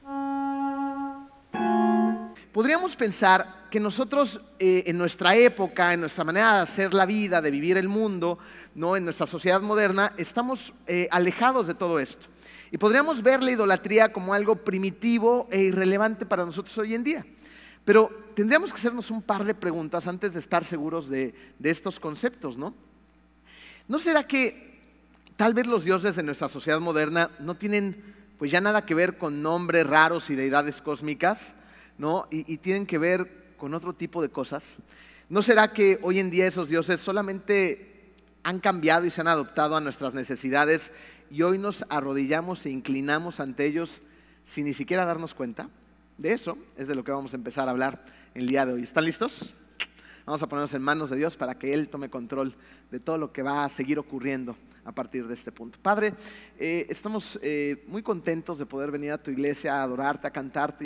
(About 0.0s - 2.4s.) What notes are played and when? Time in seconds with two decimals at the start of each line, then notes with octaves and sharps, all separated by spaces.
0.04 C#4
1.54 A3 F4 F#4 G#5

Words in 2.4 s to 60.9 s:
podríamos pensar que nosotros eh, en nuestra época, en nuestra manera de hacer la vida, de vivir el mundo, ¿no? En nuestra sociedad moderna, estamos eh, alejados de todo esto. Y podríamos ver la idolatría como algo primitivo e irrelevante para nosotros hoy en día. Pero tendríamos que hacernos un par de preguntas antes de estar seguros de, estos conceptos, ¿no? ¿No será que tal vez los dioses de nuestra sociedad moderna no tienen pues ya nada que ver con nombres raros y deidades cósmicas, ¿no? Y tienen que ver con otro tipo de cosas. ¿No será que hoy en día esos dioses solamente han cambiado y se han adoptado a nuestras necesidades y hoy nos arrodillamos e inclinamos ante ellos sin ni siquiera darnos cuenta. De eso es de lo que vamos a empezar a hablar el día de hoy. ¿Están listos? Vamos a ponernos en manos de Dios para que Él tome control de todo lo que va a seguir ocurriendo a partir de este punto. Padre, eh, estamos eh, muy contentos de poder venir a tu iglesia a adorarte, a cantarte